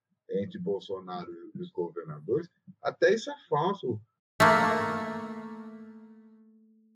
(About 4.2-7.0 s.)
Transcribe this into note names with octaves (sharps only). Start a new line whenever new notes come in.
A3 A#3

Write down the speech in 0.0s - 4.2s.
entre Bolsonaro e os governadores, até isso é falso.